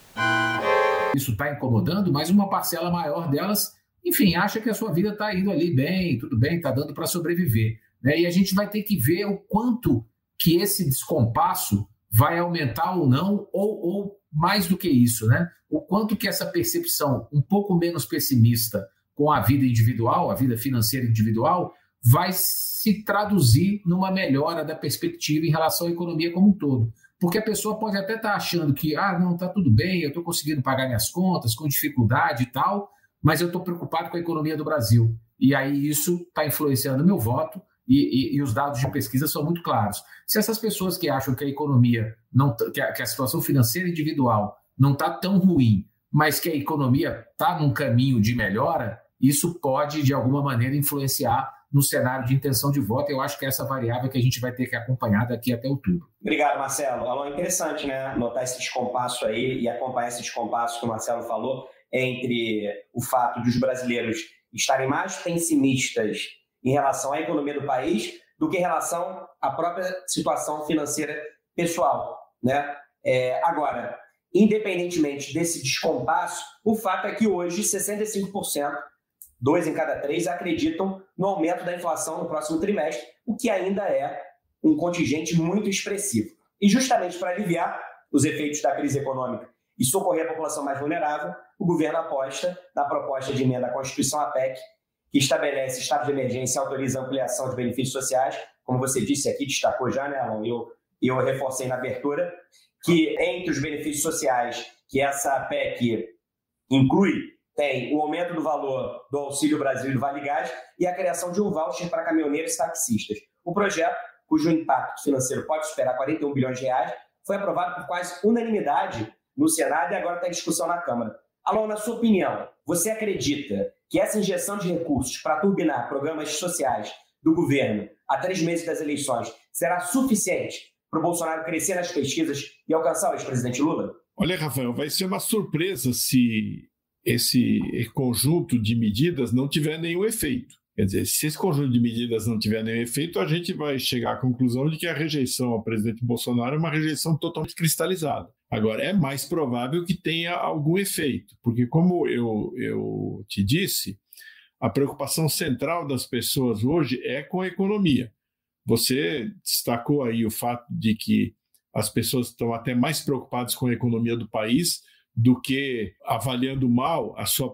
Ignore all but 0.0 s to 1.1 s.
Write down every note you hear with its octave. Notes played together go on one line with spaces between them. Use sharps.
A#2 E4 G5 C6 F#6
G#4 A4 C5 C#5 D#5 G5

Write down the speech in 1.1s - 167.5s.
isso está incomodando, mas uma parcela maior delas, enfim, acha que a sua vida está indo ali bem, tudo bem, está dando para sobreviver. Né? E a gente vai ter que ver o quanto que esse descompasso vai aumentar ou não, ou, ou mais do que isso, né? O quanto que essa percepção um pouco menos pessimista com a vida individual, a vida financeira individual, vai se traduzir numa melhora da perspectiva em relação à economia como um todo. Porque a pessoa pode até estar tá achando que, ah, não, está tudo bem, eu estou conseguindo pagar minhas contas com dificuldade e tal, mas eu estou preocupado com a economia do Brasil. E aí isso está influenciando meu voto e, e, e, os dados de pesquisa são muito claros. Se essas pessoas que acham que a economia, não, que a, que a situação financeira individual não está tão ruim, mas que a economia está num caminho de melhora, isso pode, de alguma maneira, influenciar no cenário de intenção de voto. Eu acho que é essa variável que a gente vai ter que acompanhar daqui até outubro. Obrigado, Marcelo. Alô, é interessante, né? Notar esse descompasso aí e acompanhar esse descompasso que o Marcelo falou entre o fato de os brasileiros estarem mais pessimistas em relação à economia do país do que em relação à própria situação financeira pessoal, né? É, agora, independentemente desse descompasso, o fato é que hoje 65% dois em cada três acreditam no aumento da inflação no próximo trimestre, o que ainda é um contingente muito expressivo. E justamente para aliviar os efeitos da crise econômica e socorrer a população mais vulnerável, o governo aposta na proposta de emenda à Constituição APEC, que estabelece estado de emergência e autoriza a ampliação de benefícios sociais, como você disse aqui, destacou já, né, Alan? Eu, eu reforcei na abertura, que entre os benefícios sociais que essa PEC inclui, tem o aumento do valor do Auxílio Brasil e do Vale Gás e a criação de um voucher para caminhoneiros e taxistas. O projeto, cujo impacto financeiro pode superar 41 bilhões de reais, foi aprovado por quase unanimidade no Senado e agora está em discussão na Câmara. Alô, na sua opinião, você acredita que essa injeção de recursos para turbinar programas sociais do governo a três meses das eleições será suficiente para o Bolsonaro crescer nas pesquisas e alcançar o ex-presidente Lula? Olha, Rafael, vai ser uma surpresa se esse conjunto de medidas não tiver nenhum efeito. Quer dizer, se esse conjunto de medidas não tiver nenhum efeito, a gente vai chegar à conclusão de que a rejeição ao presidente Bolsonaro é uma rejeição totalmente cristalizada. Agora, é mais provável que tenha algum efeito, porque, como eu, eu te disse, a preocupação central das pessoas hoje é com a economia. Você destacou aí o fato de que as pessoas estão até mais preocupadas com a economia do país do que avaliando mal a sua